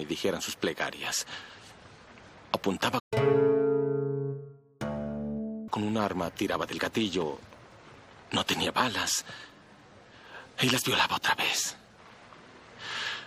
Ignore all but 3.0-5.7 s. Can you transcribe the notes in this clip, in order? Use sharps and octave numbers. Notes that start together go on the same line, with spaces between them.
C#3 A3
D2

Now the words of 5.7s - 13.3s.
con un arma, tiraba del gatillo. No tenía balas. Y las violaba otra vez.